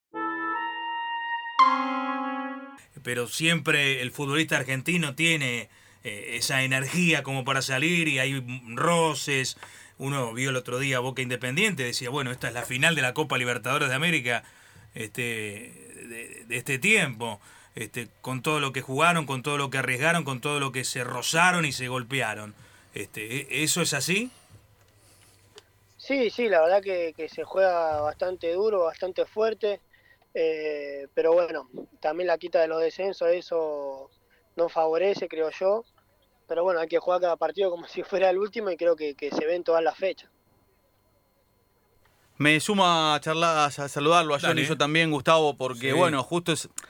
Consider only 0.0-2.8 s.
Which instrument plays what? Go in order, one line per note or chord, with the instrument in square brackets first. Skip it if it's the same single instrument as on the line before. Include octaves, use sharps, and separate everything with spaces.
[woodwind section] E2 E4 A4
A#5
[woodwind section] C4 C#4 [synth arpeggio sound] C6